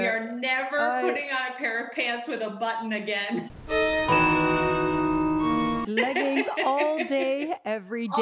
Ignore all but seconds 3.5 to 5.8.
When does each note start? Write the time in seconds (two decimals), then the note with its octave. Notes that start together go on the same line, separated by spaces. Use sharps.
3.69 D#4 A4 D#5
4.08 E2 D#3 E3 F#4 B5 E7
5.41 A#3 C#6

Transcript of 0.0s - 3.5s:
We are never uh, putting on a pair of pants with a button again.